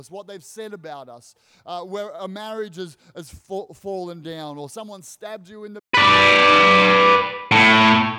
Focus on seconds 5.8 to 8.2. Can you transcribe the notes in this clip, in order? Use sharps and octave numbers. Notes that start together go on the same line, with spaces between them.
B4 D5
A2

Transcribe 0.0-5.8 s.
us, what they've said about us, uh, where a marriage has, has fa- fallen down, or someone stabbed you in the